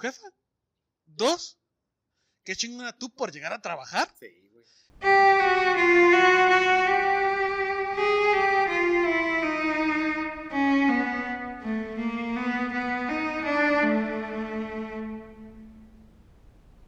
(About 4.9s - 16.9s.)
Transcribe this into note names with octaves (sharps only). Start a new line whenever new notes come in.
G4
F#4
F4
F#4
F#4
G4
G#4
G4
F4
E4
D#4
C#4
B3
A3
A#3
B3
B3
D#4
D4
A3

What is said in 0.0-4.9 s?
jefa. Dos, qué chingona tú por llegar a trabajar. Sí, güey.